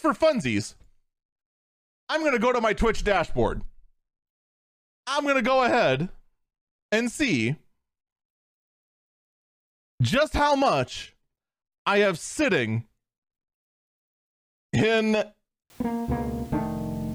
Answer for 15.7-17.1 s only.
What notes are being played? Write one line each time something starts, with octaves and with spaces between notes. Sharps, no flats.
A#3 B3
C#2 B2 A#3
F1 D#3 A3 D4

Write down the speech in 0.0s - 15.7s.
for funsies, I'm going to go to my Twitch dashboard. I'm going to go ahead and see just how much I have sitting in